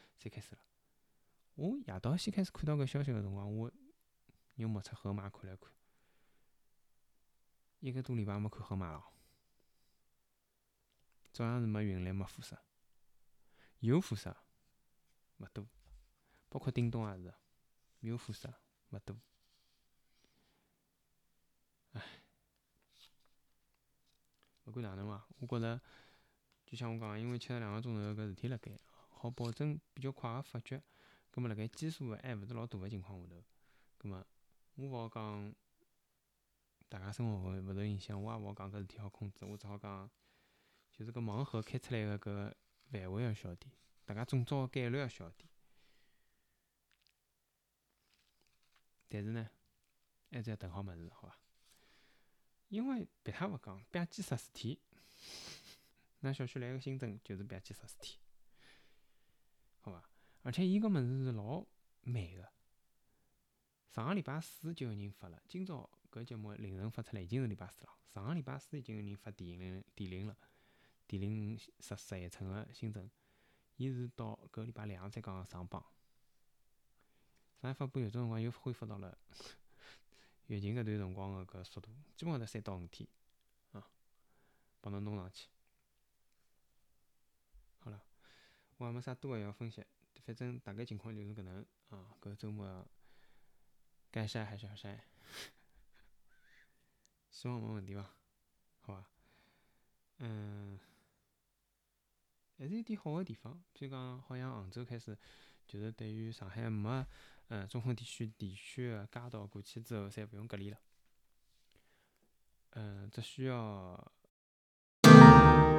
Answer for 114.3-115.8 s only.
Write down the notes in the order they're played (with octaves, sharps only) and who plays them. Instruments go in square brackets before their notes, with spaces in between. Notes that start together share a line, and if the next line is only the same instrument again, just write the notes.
[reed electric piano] C3 A3 B3 [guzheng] D#3 G4
[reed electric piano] D2 A#5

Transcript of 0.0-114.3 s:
侪开始了。我夜到先开始看到搿消息个辰光，我又摸出号码看了看，一个多礼拜没看号码了。照样是没云南，没辐射，有辐射，勿多，包括叮咚也是，没有辐射。勿多，唉，勿管哪能伐，我觉着就像我讲个，因为吃了两个钟头搿事体辣盖，好保证比较快个发觉。葛末辣盖基数还勿是老大个情况下头，葛末我勿好讲大家生活勿勿受影响，我也勿好讲搿事体好控制。我只好讲，就是搿盲盒开出来个搿范围要小点，大家中招个概率要小点。但是呢，还是要等好物事，好伐？因为别他勿讲，吧唧十四天，㑚小区来个新增就是吧唧十四天，好伐？而且伊搿物事是老慢个。上个礼拜四就有人发了，今朝搿节目凌晨发出来已经是礼拜四了。上个礼拜四已经有人发电铃电铃了，电铃十十一寸个新增，伊是到搿礼拜两才刚刚上榜。上海发布有种辰光又恢复到了疫情搿段辰光个搿速度，基本上在三到五天啊，帮侬弄上去。好了，我也没啥多个要分析，反正大概情况就是搿能啊。搿周末该晒还是要晒，希望没问题伐？好伐？嗯，还是有点好个地方，比如讲，好像杭州开始。就是对于上海没呃中风地区地区个街道过去之后，侪勿用隔离了。嗯，只需要